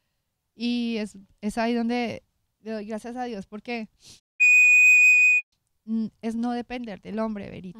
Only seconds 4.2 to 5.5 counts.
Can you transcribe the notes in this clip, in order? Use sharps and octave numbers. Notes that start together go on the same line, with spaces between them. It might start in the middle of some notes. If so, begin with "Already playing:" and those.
D#7